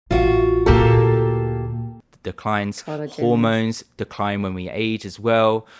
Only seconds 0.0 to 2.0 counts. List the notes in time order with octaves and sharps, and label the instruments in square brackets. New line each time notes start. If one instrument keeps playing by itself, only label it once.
[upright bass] A1 [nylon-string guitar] F4 F#4
[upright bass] D2 A#2 [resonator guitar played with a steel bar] A#3 G4 A4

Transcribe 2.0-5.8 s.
declines. Hormones decline when we age as well.